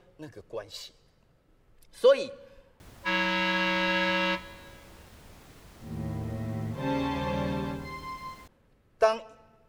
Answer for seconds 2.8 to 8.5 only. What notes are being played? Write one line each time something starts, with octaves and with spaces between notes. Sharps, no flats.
F#3 E4 C#5
D#2 A2
D#2 C#3 G3 C#4 C5 A5
C6